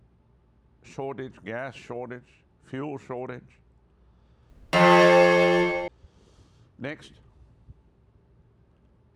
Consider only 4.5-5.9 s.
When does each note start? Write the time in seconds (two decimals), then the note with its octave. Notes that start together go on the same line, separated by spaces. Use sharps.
4.73 F2